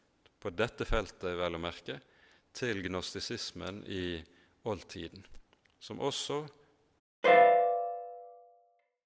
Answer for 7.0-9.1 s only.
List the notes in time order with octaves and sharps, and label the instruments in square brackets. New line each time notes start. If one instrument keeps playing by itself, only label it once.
[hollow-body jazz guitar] B4 C5 D5 E5 F5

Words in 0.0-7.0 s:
på dette feltet, vel å merke, til gnostisismen i oldtiden, som også